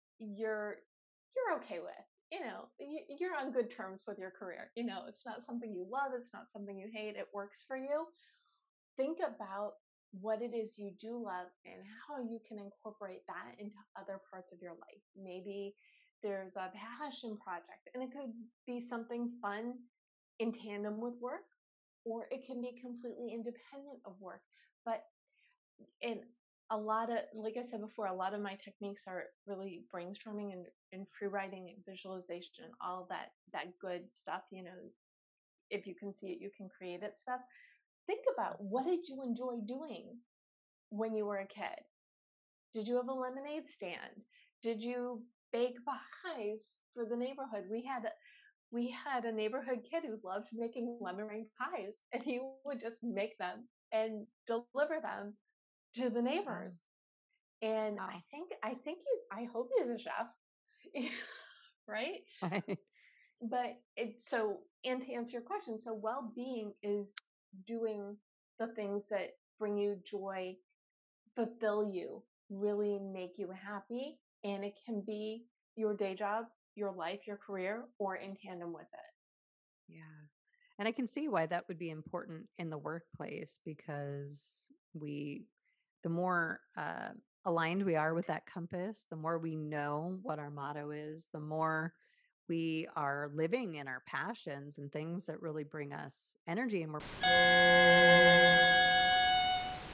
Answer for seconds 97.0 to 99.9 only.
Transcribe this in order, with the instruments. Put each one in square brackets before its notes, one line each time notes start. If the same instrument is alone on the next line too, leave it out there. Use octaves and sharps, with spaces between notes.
[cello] F3 C5 [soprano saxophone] F#5 [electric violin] G#6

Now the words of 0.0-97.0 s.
you're you're okay with you know you're on good terms with your career you know it's not something you love it's not something you hate it works for you think about what it is you do love and how you can incorporate that into other parts of your life. Maybe there's a passion project, and it could be something fun in tandem with work, or it can be completely independent of work. But in a lot of, like I said before, a lot of my techniques are really brainstorming and, and free writing and visualization, all that that good stuff. You know, if you can see it, you can create it stuff think about what did you enjoy doing when you were a kid? Did you have a lemonade stand? Did you bake pies for the neighborhood? We had we had a neighborhood kid who loved making lemonade pies, and he would just make them and deliver them to the neighbors. And I think I think he I hope he's a chef, right? Right. But it's so and to answer your question, so well-being is doing the things that bring you joy, fulfill you, really make you happy, and it can be your day job, your life, your career, or in tandem with it. Yeah. And I can see why that would be important in the workplace because we, the more uh, aligned we are with that compass, the more we know what our motto is, the more we are living in our passions and things that really bring us energy and we're